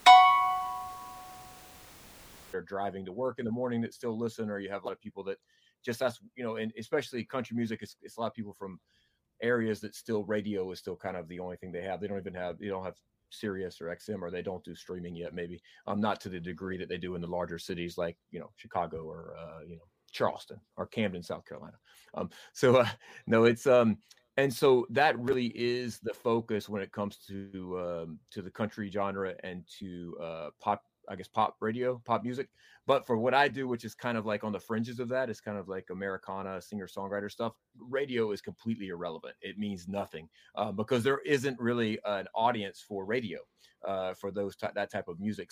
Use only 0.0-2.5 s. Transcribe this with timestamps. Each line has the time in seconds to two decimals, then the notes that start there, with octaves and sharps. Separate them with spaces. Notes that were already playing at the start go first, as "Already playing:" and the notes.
0.06 F#5 B5 C#6